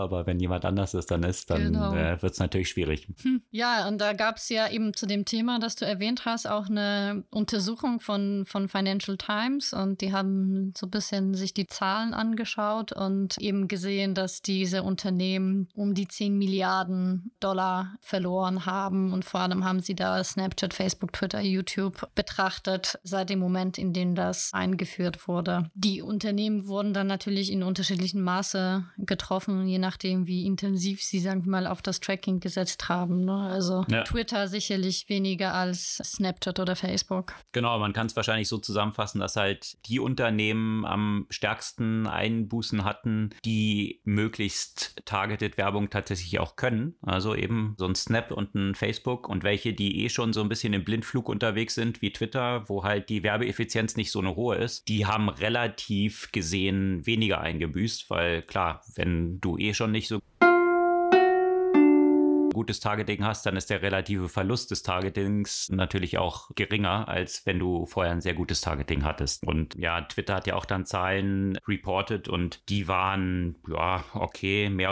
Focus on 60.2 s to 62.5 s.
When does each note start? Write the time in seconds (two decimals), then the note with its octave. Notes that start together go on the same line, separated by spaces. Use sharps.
60.41 F4
61.12 F#4
61.74 D4